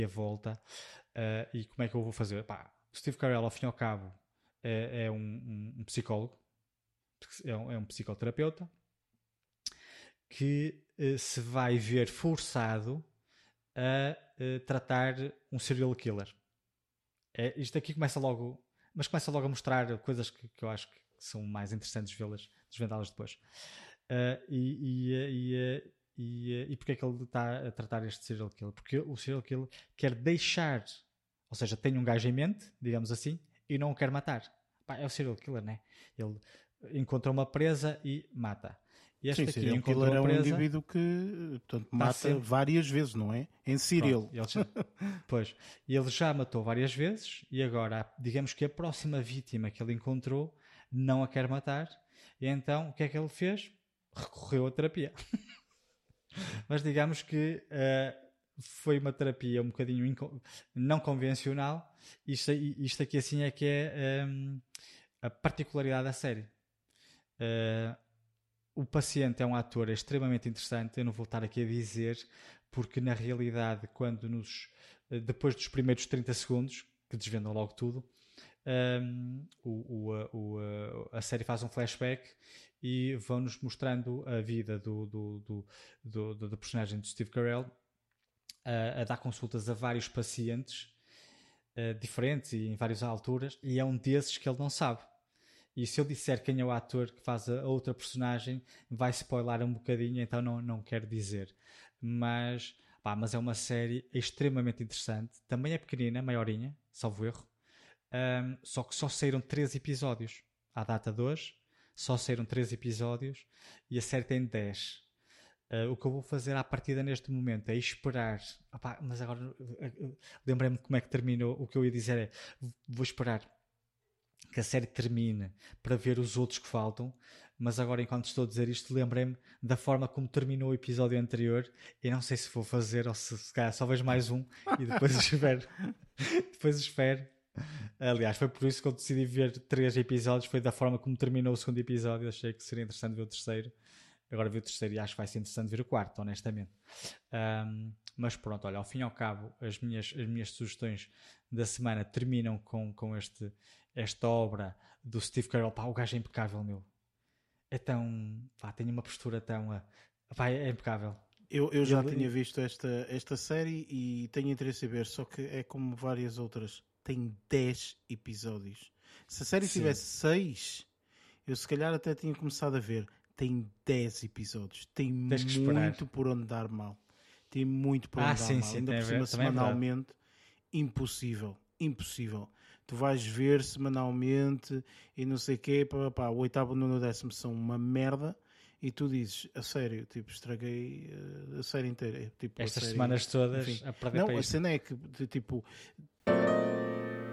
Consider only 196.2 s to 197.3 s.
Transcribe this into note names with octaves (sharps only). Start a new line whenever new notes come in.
A#2 F#3 A3 C4 D5
D5
D#5